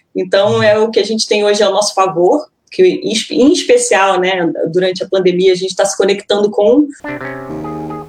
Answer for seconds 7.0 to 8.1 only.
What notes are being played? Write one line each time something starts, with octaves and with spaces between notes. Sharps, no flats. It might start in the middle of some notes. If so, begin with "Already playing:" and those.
C3 D4
C3 C#4
D#2
G#4
G#4